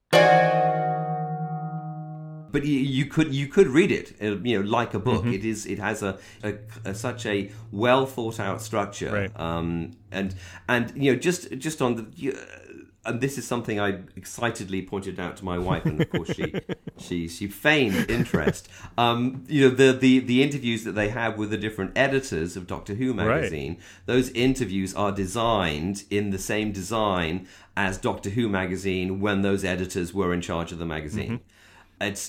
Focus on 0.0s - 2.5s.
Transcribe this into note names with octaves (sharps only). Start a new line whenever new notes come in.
D#3 E3 F#4 C5 D5 D#5 G#5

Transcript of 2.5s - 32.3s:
but you, you could you could read it, uh, you know, like a book. Mm-hmm. It is it has a, a, a such a well thought out structure. Right. Um, and and you know just just on the. You, and this is something I excitedly pointed out to my wife, and of course she she she feigned interest. Um, you know the, the the interviews that they have with the different editors of Doctor Who magazine. Those interviews are designed in the same design as Doctor Who magazine when those editors were in charge of the magazine. It's